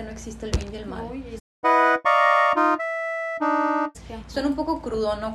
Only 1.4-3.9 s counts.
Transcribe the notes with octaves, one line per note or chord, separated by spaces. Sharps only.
E4 B4 D#5 F#5
D5 D#5 F5 A#5 C#6
D#4 F4
E5
D4 D#4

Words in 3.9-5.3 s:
Suena un poco crudo, ¿no?